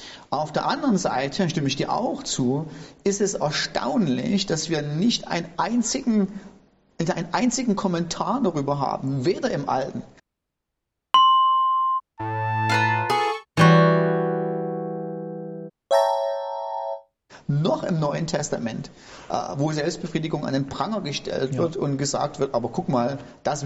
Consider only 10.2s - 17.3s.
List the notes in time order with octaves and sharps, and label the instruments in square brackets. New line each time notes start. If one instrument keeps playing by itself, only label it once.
[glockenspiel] C6
[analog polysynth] A2 [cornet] A5
[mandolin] F4 B4 A#5
[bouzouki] G#4 [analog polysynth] A4 C#6
[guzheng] E3 G3 F#4
[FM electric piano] C#5 E5 G5 A5 A#5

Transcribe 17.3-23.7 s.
noch im Neuen Testament, äh, wo Selbstbefriedigung an den Pranger gestellt wird und gesagt wird, aber guck mal, das